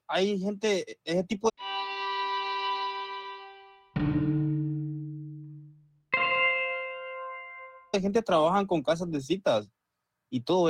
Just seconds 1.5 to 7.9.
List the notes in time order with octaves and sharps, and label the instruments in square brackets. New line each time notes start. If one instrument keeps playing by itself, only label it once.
[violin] G4 B5
[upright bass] D3 D#4
[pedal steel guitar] C5 F5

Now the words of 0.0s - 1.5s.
hay gente, ese tipo